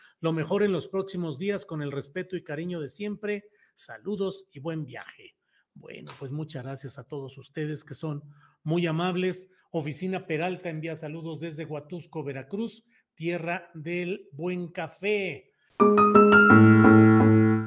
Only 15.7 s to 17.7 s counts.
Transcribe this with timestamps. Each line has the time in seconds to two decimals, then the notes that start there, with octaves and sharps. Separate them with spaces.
15.80 G#3 D6
15.98 D#6
16.14 G#3 E6
16.32 F6
16.50 A2
16.84 A2
17.20 A2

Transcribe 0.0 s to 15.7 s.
Lo mejor en los próximos días con el respeto y cariño de siempre. Saludos y buen viaje. Bueno, pues muchas gracias a todos ustedes que son muy amables. Oficina Peralta envía saludos desde Huatusco, Veracruz, tierra del buen café.